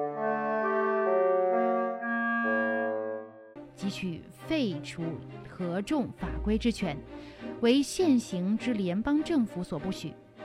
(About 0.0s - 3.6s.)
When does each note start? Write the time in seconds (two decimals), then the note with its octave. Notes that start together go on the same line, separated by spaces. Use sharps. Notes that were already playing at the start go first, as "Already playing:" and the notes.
Already playing: D3
0.15 A3
0.61 G4
1.06 F#3
1.51 A#3
1.97 A#3
2.43 A2